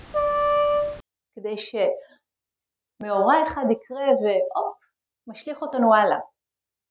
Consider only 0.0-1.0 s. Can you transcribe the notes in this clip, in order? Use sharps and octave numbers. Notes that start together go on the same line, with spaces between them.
D5